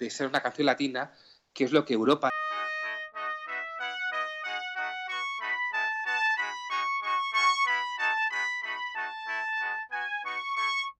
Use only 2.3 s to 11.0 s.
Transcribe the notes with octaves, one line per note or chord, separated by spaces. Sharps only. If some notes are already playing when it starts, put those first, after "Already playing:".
Already playing: D#5
G#3 D#4 F#4
A3 E4
A3 D#4 F#4 D#5
B3 D#4 F#4 E5
B3 E4 F#5
B3 E4 D#5
G#3 D#4 F#4 F#5
A3 D#4 F#4 F#5
B3 F#4 C#6
A3 D#4 F#4 B5
G#3 B3 E4 A5
B3 F#4 A5
G#3 D#4 F#4 B5
G#3 D#4 F#4 C#6
G#3 D#4 F#4 C#6
A3 C#4 F#4 C#6
B3 E4 B5
A3 D#4 F#4 A5
G#3 B3 D#4 F#4 B5
A3 D#4 F#4 B5
A3 D#4 F#4 A5
A3 E4
G#3 B3 F#4
B3 F#4 G#5
B3 D#4 F#4 C#6
A3 E4 C#6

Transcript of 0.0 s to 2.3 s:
ser una canción latina, que es lo que Europa